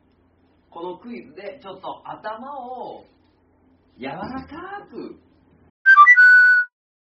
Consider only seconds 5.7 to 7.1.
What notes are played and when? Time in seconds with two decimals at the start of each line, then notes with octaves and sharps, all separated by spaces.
5.86 G6
5.96 D6
6.06 B6
6.16 F#6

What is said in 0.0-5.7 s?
このクイズでちょっと頭を柔らかく